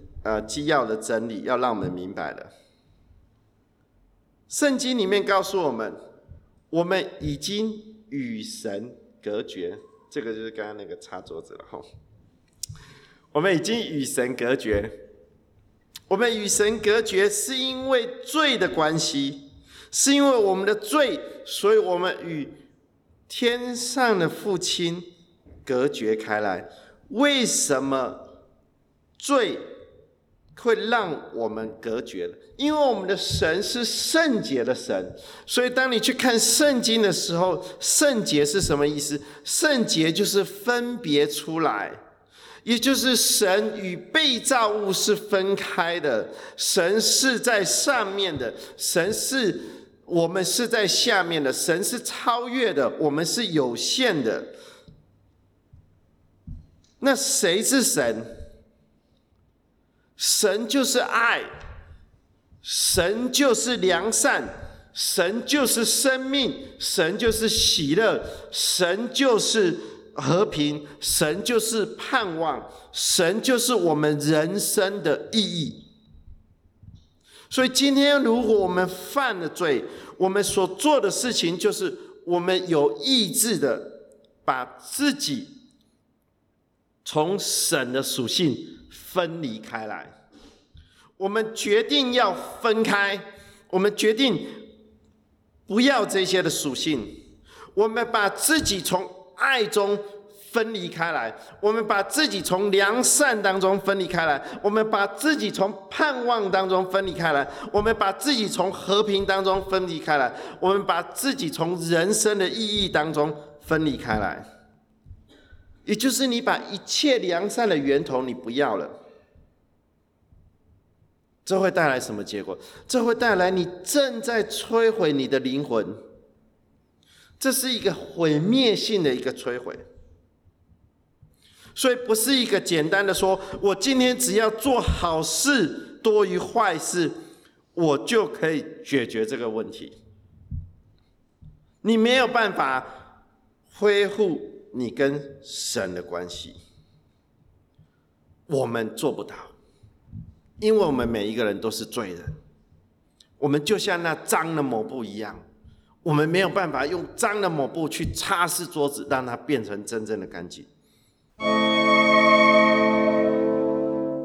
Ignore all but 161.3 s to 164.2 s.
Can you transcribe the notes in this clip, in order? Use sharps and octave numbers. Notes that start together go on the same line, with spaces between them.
D3 A3 C4 E4 D#5 C#6